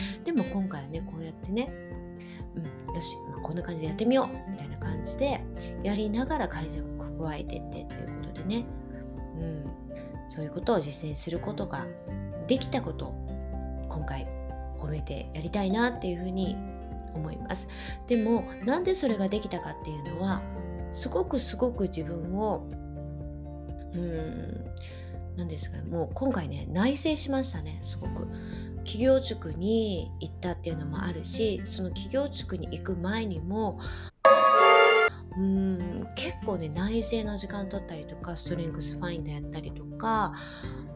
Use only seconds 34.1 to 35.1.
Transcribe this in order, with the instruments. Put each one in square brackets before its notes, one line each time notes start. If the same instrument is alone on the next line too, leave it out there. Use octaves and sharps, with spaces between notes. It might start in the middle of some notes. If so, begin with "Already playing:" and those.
[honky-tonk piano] C#5 [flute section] D#6
[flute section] G4 A#4 [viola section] A4 F5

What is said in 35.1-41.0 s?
うん結構ね内省の時間取ったりとかストレングスファインダーやったりとか